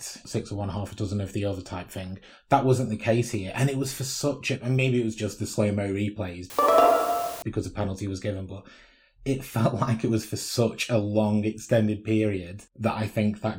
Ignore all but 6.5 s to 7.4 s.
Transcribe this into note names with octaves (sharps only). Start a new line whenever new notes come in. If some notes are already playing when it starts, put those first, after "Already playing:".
D5
E5
F5